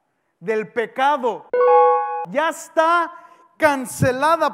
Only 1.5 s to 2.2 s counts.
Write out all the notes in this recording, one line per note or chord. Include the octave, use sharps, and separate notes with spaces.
B4
C#6
G#5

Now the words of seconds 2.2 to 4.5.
Ya está cancelada.